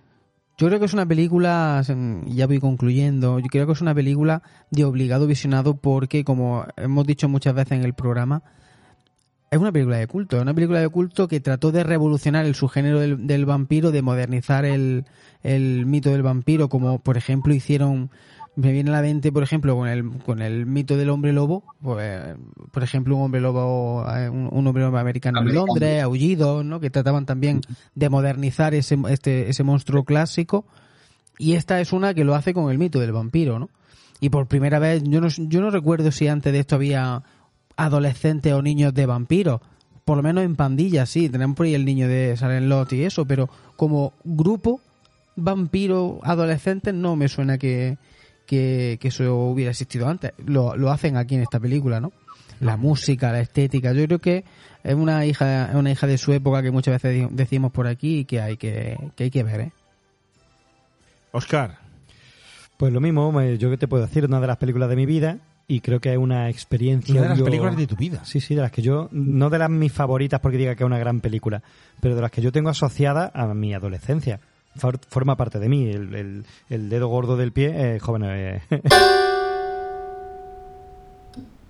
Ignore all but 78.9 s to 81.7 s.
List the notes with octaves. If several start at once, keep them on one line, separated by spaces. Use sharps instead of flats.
F#4 G4 D5 C6